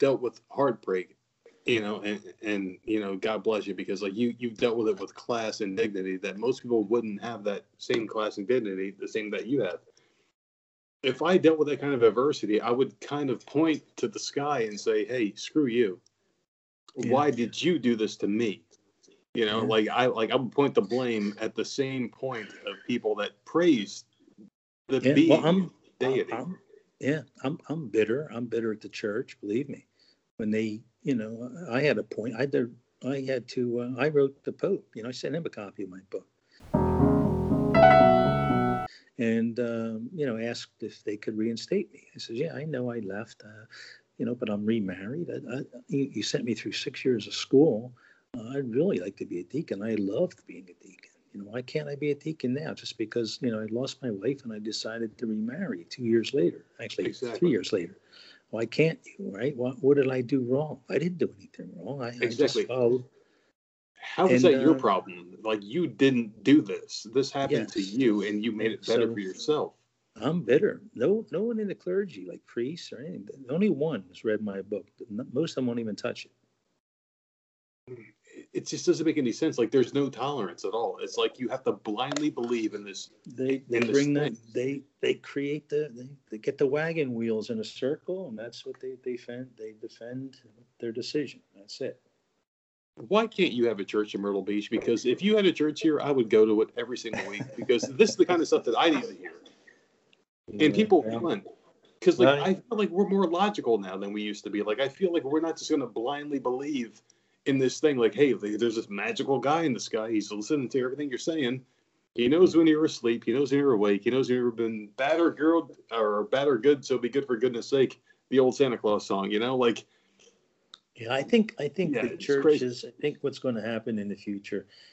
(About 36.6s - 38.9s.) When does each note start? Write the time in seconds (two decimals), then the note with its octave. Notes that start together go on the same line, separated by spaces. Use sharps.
36.74 E1
36.99 E2 C#3 G#3
37.24 E1
37.50 E2 C#3 G#3
37.74 C#2 E5
37.83 F#5
37.90 E5
38.00 B2 F#3
38.25 C#2
38.49 B2 F#3